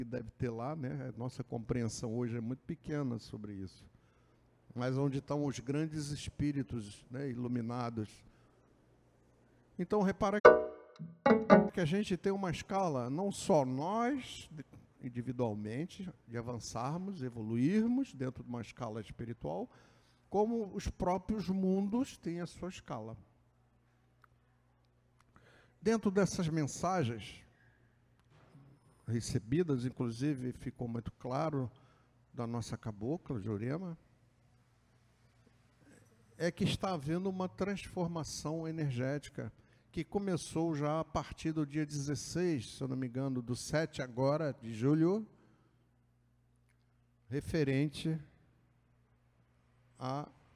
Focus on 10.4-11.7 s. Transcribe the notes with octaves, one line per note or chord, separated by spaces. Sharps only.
D#4 F#4 A4 B4 D5
A3 C#4
F#3 G#3 D4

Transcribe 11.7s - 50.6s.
que a gente tem uma escala, não só nós, individualmente, de avançarmos, evoluirmos dentro de uma escala espiritual, como os próprios mundos têm a sua escala. Dentro dessas mensagens recebidas, inclusive ficou muito claro da nossa cabocla, Jurema, é que está havendo uma transformação energética que começou já a partir do dia 16, se eu não me engano, do 7 agora de julho, referente a,